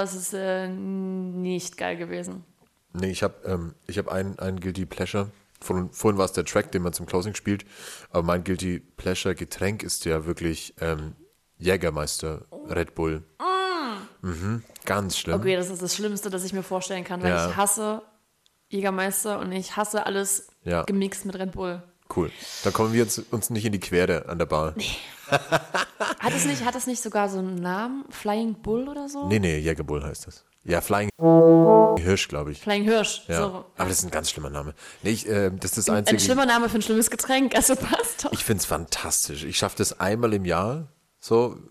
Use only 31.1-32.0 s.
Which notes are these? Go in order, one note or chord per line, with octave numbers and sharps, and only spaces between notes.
E3
E3
A3